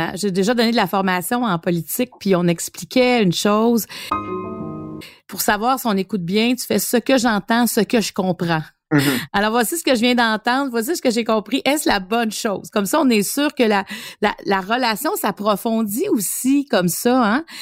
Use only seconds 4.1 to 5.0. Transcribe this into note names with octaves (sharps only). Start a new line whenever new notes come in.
G#2 C6 D#6
F#3
A3
D#3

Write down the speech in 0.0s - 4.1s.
J'ai déjà donné de la formation en politique, puis on expliquait une chose.